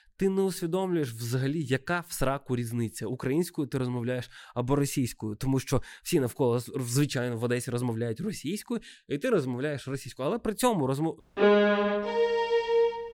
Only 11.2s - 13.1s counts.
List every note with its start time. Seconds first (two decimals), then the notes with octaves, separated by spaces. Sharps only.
11.39 G#3
12.05 A#4